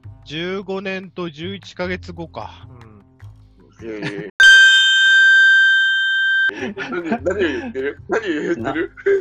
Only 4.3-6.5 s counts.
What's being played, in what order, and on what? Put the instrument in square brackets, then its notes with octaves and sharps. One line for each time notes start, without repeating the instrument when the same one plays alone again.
[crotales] G6 G7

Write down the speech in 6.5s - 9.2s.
や何何を言ってる何を言ってる